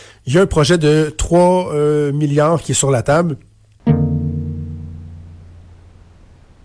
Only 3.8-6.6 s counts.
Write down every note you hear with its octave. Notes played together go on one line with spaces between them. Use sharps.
F2 D3 D#3 A#3